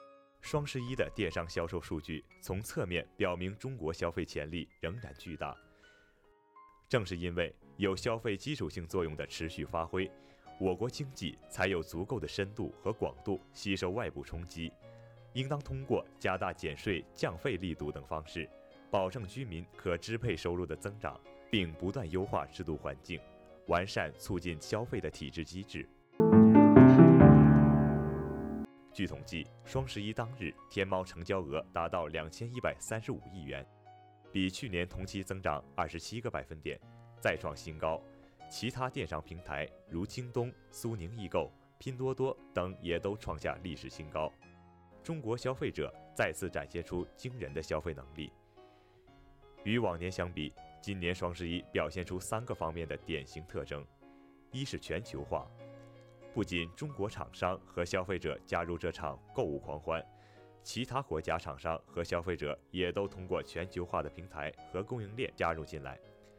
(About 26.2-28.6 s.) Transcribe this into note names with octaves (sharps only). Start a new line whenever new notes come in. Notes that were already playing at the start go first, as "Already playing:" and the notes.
Already playing: E3 A3
A2
D4
C3
E3
D2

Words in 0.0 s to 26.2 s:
双十一的电商销售数据从侧面表明中国消费潜力仍然巨大。正是因为有消费基础性作用的持续发挥，我国经济才有足够的深度和广度吸收外部冲击。应当通过加大减税降费力度等方式，保证居民可支配收入的增长，并不断优化制度环境，完善促进消费的体制机制。